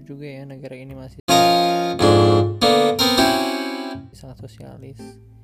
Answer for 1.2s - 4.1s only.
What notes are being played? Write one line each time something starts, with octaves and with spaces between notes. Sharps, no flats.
F3 C#4 F4 A#4 D#5
F2 G#2 D4
D3 A#3 B3
B3 C4 A#4
C4 C#4 E4 F#4 G4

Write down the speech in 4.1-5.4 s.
sangat sosialis.